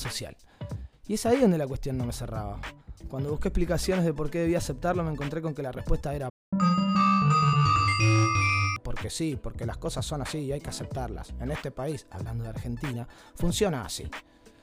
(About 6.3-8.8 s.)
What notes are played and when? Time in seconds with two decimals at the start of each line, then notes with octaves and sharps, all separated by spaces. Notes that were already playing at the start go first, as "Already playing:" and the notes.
6.52 G3
6.60 F3 D#6
6.78 G3
6.95 G3 D6
7.22 D3
7.30 D#3 D#6
7.42 D3
7.53 D3
7.65 G2 D6
7.76 G2 D#6
7.88 C7
7.99 A2 D#7
8.35 G2 D#7
8.41 D7
8.49 D#7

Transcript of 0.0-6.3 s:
social. Y es ahí donde la cuestión no me cerraba. Cuando busqué explicaciones de por qué debía aceptarlo, me encontré con que la respuesta era